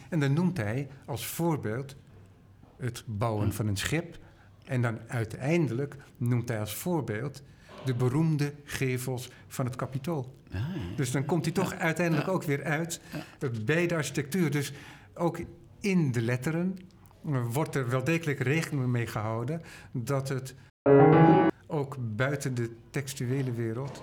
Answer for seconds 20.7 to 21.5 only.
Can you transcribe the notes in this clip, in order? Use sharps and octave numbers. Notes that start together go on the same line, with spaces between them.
C#3
D#3
E3
F#3